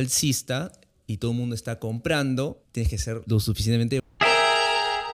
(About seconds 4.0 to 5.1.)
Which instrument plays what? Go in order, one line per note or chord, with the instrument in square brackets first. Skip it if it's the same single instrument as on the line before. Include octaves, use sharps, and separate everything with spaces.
[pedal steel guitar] G#4 E5 G5 [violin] A#4 A#5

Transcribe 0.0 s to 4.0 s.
alcista y todo el mundo está comprando, tienes que ser lo suficientemente